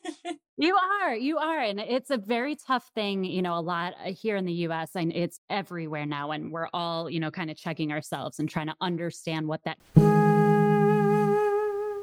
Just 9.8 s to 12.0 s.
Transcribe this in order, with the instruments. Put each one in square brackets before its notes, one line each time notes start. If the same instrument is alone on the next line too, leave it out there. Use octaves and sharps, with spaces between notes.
[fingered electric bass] D#3 E3 G#3 [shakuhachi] G#4